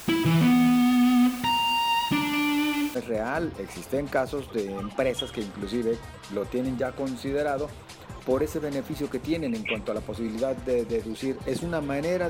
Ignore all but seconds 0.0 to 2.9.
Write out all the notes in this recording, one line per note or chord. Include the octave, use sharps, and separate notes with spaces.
E4
E3
B3
A#5
D4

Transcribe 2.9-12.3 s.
es real. Existen casos de empresas que inclusive lo tienen ya considerado por ese beneficio que tienen en cuanto a la posibilidad de deducir. Es una manera,